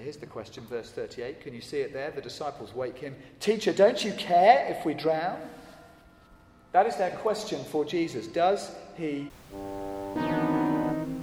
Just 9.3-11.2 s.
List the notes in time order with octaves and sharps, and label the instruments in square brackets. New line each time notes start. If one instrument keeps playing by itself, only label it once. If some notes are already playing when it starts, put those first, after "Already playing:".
[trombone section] G2
[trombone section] F#2 D4 [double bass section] D#3 E3 C4 [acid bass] B3 [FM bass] D#4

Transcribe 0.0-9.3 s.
here's the question, verse 38. Can you see it there? The disciples wake him. Teacher, don't you care if we drown? That is their question for Jesus. Does he